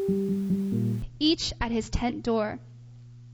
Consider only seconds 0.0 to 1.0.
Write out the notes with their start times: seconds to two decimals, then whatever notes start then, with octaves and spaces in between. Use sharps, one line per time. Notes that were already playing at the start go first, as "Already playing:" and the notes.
Already playing: G4
0.08 G3
0.28 G3
0.50 G3
0.72 A#2